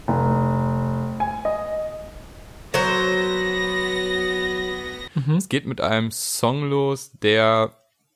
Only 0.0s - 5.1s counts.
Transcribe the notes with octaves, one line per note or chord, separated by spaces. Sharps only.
F1
G#5
D#5
F#3 B3 C5 A#6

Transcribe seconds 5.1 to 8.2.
Mhm. Es geht mit einem Song los, der